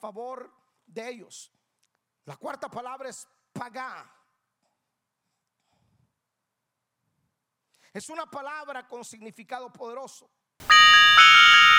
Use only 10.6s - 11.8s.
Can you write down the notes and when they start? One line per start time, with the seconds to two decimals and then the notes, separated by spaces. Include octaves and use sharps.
10.70 D#6 G#6 A#6 D7 F#7
10.94 G#6
11.17 E6 F#6 C#7 D#7 F7 G7
11.35 F6
11.54 G#6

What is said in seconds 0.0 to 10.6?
favor de ellos. La cuarta palabra es pagar. Es una palabra con significado poderoso.